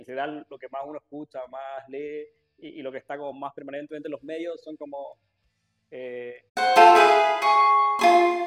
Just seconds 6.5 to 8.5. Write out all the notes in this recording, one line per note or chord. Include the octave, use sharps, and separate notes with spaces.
C5 F#5
F4 A4 G5
E4 G#4 B4 F5
G#4 C#6
F4 G#4 C6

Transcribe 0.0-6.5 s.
general, lo que más uno escucha, más lee y, y lo que está como más permanentemente en los medios son como eh,